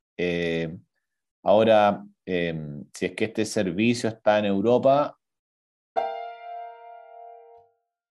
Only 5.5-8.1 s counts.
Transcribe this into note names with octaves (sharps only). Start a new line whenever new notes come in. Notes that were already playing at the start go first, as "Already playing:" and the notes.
A#4 E5 F5 G5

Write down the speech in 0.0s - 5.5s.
Eh, ahora, si es que este servicio está en Europa,